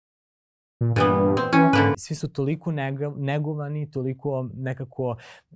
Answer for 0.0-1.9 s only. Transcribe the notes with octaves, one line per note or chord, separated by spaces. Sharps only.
A#2
G2 A#2 E3 B3
C4
E3 C#4
G#2 D3 A#3 B4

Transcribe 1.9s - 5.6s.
Svi su toliko negovani, toliko nekako